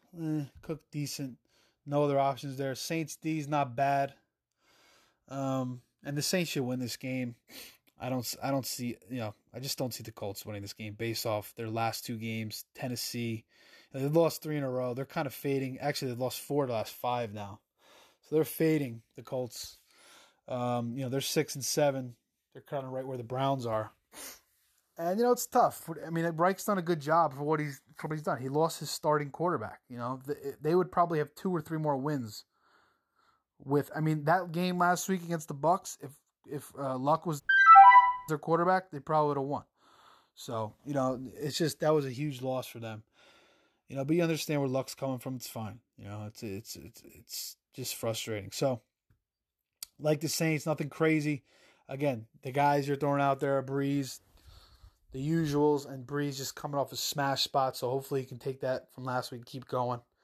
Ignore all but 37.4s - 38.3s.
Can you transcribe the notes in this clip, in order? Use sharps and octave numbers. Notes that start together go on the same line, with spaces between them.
G6
B6
E6
G5
B5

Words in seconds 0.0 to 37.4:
eh, Cook decent. No other options there. Saints D's not bad. Um, and the Saints should win this game. I don't I don't see you know I just don't see the Colts winning this game based off their last two games. Tennessee, they've lost three in a row. They're kind of fading. Actually, they've lost four the last five now, so they're fading. The Colts, um, you know, they're six and seven. They're kind of right where the Browns are, and you know it's tough. I mean, Reich's done a good job for what he's for what he's done. He lost his starting quarterback. You know, they would probably have two or three more wins. With I mean that game last week against the Bucs, if if uh, Luck was